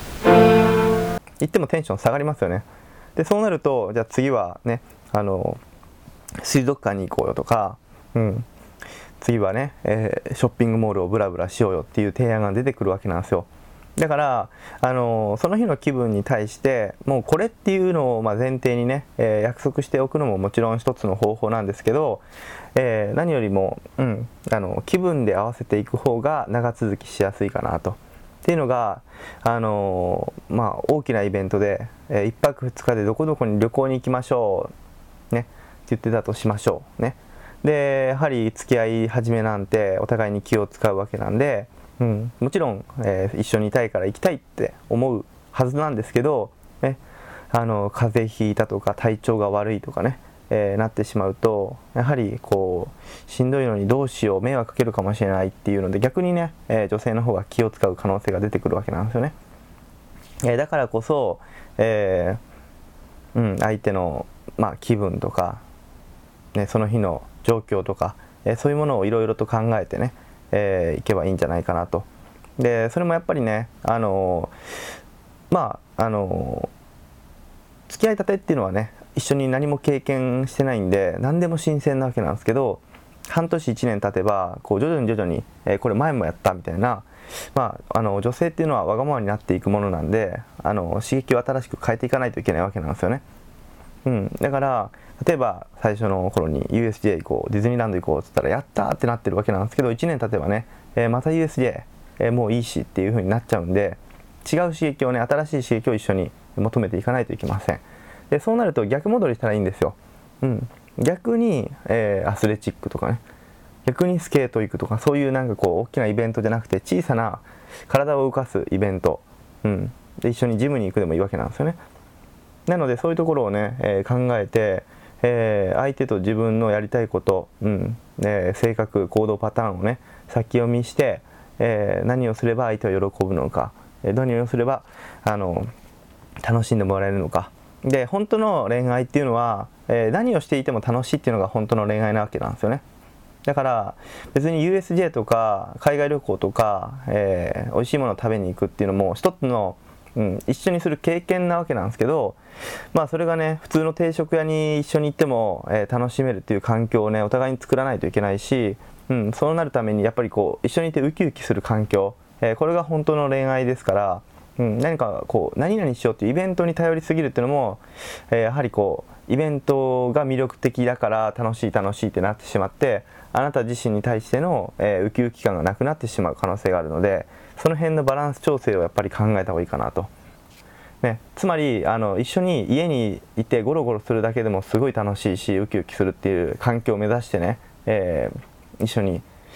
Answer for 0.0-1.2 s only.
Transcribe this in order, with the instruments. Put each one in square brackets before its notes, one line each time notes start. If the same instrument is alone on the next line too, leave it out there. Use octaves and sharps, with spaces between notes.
[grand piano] A2 F3 A#3 F4 C5 [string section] A3